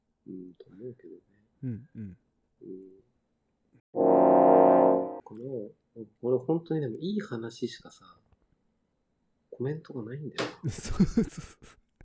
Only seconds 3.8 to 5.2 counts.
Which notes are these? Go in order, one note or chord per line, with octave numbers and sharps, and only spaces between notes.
F#2 A#2 D#3 F3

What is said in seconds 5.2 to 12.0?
この、俺本当にでもいい話しかさ、コメントがないんだよな。そうそうそ